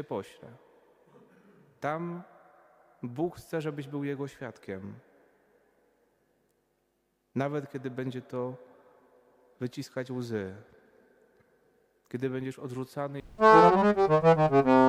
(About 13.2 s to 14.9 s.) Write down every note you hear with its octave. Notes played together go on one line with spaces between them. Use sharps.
A3
E3
F3
F#3
G3
G#3
G3
D#3
E3
D#3
C#3
C3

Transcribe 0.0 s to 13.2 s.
pośle. Tam Bóg chce, żebyś był Jego świadkiem. Nawet kiedy będzie to wyciskać łzy, kiedy będziesz odrzucany